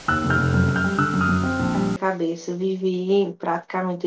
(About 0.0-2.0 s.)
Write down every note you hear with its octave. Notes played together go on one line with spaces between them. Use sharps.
D#2 E6 F#6
F1
F6 G6
F1
F#2
F#2
F6 G6
G3
D3 E6 F#6
F#2
D#6 F6
F#2
C4
A#1
G3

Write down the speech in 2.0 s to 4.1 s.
cabeça. Vivi praticamente